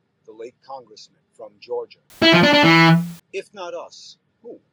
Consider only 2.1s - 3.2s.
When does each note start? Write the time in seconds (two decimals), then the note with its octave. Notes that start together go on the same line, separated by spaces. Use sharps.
2.22 E4
2.33 F3
2.43 D4
2.53 D4
2.64 E3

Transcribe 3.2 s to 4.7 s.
If not us, who?